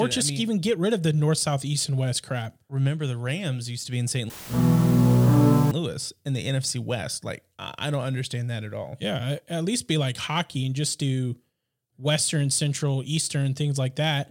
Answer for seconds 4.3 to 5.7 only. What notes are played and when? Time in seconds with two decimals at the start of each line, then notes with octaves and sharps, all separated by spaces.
4.51 B1 B2 E3
5.24 D3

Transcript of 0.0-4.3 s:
or I just mean, even get rid of the north, south, east, and west crap. remember the Rams used to be in St.